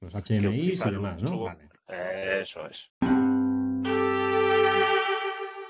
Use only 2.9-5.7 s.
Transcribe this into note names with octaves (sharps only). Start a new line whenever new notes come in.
G2 C4 F#5
G4 A4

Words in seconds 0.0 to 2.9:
Los HMI y demás, ¿no? Vale. Eso es.